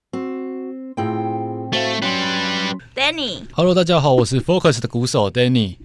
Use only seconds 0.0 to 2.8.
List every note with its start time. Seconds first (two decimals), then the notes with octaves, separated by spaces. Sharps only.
0.13 C4 F#4
0.97 A2 C4 E4 F4 G#4 G5
1.73 A3 F#4 C5 F5
2.02 F#3 G3 C#4 B4 C6